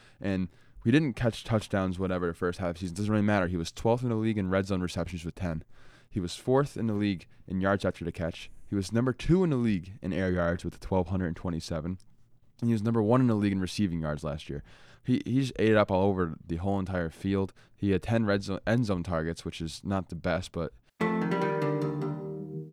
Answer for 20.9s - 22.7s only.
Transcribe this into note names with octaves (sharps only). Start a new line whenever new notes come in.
F2 A3
D#3
G3
D#3
D3
D#2
D#2